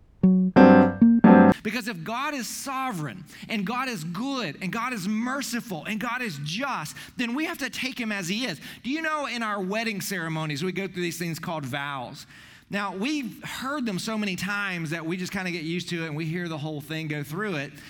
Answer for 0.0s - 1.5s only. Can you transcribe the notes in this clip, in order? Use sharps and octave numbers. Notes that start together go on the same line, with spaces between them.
F#3
G2 F#3 G3 C4
A#3
G2 F#3 A3 C4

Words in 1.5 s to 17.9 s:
Because if God is sovereign and God is good and God is merciful and God is just, then we have to take Him as He is. Do you know in our wedding ceremonies, we go through these things called vows? Now, we've heard them so many times that we just kind of get used to it and we hear the whole thing go through it.